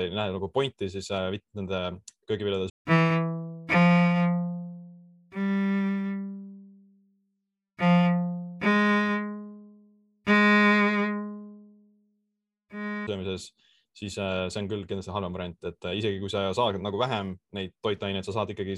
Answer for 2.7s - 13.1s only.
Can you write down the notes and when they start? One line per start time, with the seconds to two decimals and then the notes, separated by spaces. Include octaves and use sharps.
2.87 E3
3.69 F3
5.33 G3
7.80 F3
8.62 G#3
10.26 G#3
12.73 G#3